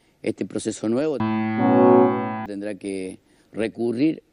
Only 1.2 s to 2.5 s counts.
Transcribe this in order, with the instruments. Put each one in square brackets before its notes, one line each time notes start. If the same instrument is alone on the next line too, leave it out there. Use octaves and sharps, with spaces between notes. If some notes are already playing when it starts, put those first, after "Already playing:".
Already playing: [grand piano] A2
[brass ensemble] B2 F#3 C#4 F#4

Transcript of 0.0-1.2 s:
este proceso nuevo